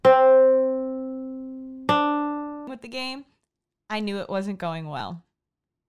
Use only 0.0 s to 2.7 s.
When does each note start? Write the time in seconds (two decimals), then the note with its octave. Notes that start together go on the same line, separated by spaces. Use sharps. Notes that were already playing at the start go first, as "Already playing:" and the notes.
0.05 C4
1.89 D4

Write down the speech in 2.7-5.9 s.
with the game, I knew it wasn't going well.